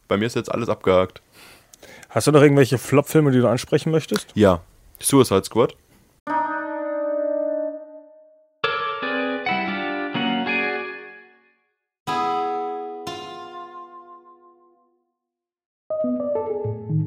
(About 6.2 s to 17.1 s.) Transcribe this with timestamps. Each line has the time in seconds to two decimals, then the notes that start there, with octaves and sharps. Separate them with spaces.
6.27 D4 D#4
8.64 A4 A#4 C#5 D6
9.02 C4 G#4 B4 D5
9.46 G3 E4 F#5
9.68 D4 F4 G4
10.14 F#3 A#3 C#4 F#5
10.46 F#4 G#4 D5 G#5
12.07 B3 E4 G#4
13.07 F4
15.90 D#5
16.04 B3
16.20 D5
16.35 A4
16.50 G#4
16.65 A2
16.90 D#3